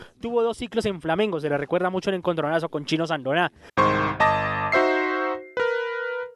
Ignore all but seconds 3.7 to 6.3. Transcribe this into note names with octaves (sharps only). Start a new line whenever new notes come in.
C2 G#2 D#3 C5 C6 C#6
G1 D#5 A5 D6 A#6
D#4 F#4 C5 E5 C7
A#4 B4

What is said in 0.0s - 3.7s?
tuvo dos ciclos en Flamengo, se le recuerda mucho el encontronazo con Chino Sandoná,